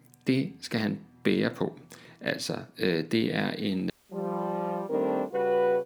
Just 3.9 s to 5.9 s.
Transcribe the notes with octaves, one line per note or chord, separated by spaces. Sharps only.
F3 G3
D#3 G3 A3 C4 D4 A#4
C#3 G3 F#4 B4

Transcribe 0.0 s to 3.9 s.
det skal han bære på. Altså, øh, det er en...